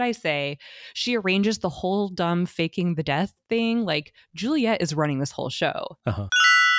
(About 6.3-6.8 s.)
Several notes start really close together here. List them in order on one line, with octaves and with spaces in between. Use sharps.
F#6 F7 E6 B6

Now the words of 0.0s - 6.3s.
I say. She arranges the whole dumb faking the death thing. Like Juliet is running this whole show. Uh-huh.